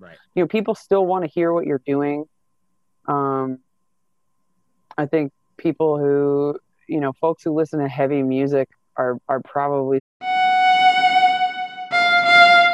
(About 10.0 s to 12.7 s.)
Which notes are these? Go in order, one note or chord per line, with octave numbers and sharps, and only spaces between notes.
F#5
F5
F5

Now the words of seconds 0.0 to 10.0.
Right. You know, people still want to hear what you're doing. Um, I think people who you know, folks who listen to heavy music are are probably